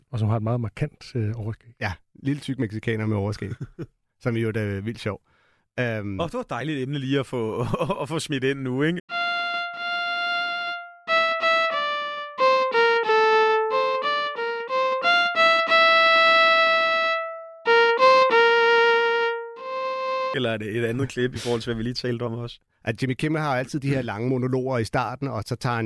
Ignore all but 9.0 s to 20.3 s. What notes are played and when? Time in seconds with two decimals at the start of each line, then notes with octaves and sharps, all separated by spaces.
9.11 F5
9.77 F5
11.09 E5
11.42 E5
11.74 D5
12.39 C5
12.74 A#4
13.05 A4
13.72 C5
14.04 D5
14.38 A#4
14.70 C5
15.03 F5
15.37 E5
15.69 E5
17.67 A#4
17.99 C5
18.32 A#4
19.63 C5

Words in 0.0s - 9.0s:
Og som har et meget markant uh, overskæg. Ja, lille tyk mexikaner med overskæg, som jo er vildt sjov. Um, og det var et dejligt emne lige at få, at få smidt ind nu, ikke?